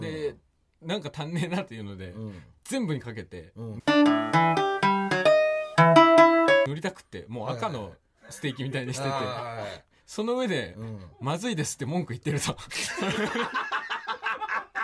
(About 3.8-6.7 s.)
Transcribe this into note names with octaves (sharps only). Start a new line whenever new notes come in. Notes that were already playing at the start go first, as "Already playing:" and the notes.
D4
A2
E3
G4
G3
F#3
D#5
E3
E4
E4
C#5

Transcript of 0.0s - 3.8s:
と。で、なんか足んねえなっていうので、ん。全部にかけて、ん。